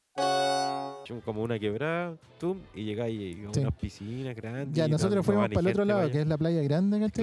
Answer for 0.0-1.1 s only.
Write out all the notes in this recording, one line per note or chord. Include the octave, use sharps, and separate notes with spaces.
C#3 C#4 F#4 F#5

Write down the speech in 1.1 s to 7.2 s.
como una quebrada, tum, y llegáis a Sí. unas piscinas grandes. Ya, y nosotros no- no fuimos ni para el otro lado, para que es la playa grande, ¿cachai?